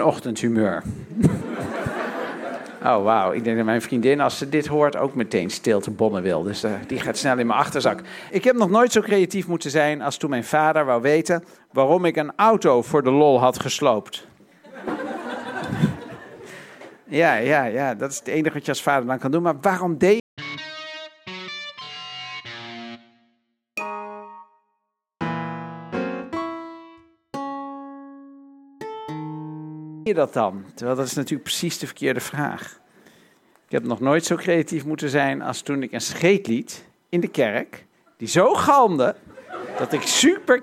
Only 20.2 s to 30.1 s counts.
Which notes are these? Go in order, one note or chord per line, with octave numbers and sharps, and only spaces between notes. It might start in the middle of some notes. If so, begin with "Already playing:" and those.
D3 C#5
D#4
F#3
D5
F#5 C6
A#2
G#3 D#5 A#5 C#6 D#7
A#2 E3
F#3 A#3 C4 C#4
E4 C#6
C#4
A4
D#3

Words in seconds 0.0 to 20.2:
ochtendhumeur. Oh, wauw. Ik denk dat mijn vriendin, als ze dit hoort, ook meteen stilte bonnen wil. Dus uh, die gaat snel in mijn achterzak. Ik heb nog nooit zo creatief moeten zijn als toen mijn vader wou weten waarom ik een auto voor de lol had gesloopt. ja, ja, ja. Dat is het enige wat je als vader dan kan doen. Maar waarom deed